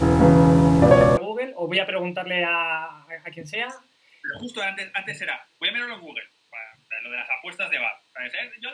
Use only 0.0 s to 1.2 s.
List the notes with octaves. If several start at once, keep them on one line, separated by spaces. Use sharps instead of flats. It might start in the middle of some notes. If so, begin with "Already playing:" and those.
Already playing: E1 E2 C#3 E3
E1 E2 C#3 E3
C#2 B2 D5
C#5
D5